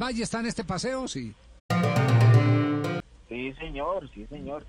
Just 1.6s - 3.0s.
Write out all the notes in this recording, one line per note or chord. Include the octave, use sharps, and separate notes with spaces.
F3
D3
C3
A#2
C3
D3
F3